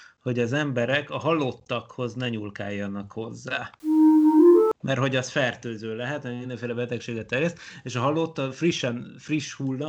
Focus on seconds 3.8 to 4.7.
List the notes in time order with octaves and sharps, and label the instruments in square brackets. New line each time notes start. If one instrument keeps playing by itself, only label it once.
[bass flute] D#4
D#4
F4
A4